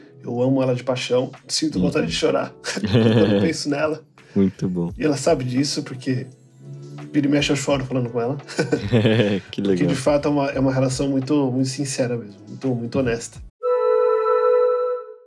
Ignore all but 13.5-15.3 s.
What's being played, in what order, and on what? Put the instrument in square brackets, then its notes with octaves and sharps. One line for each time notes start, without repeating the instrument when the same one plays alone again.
[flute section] A4 B4 E6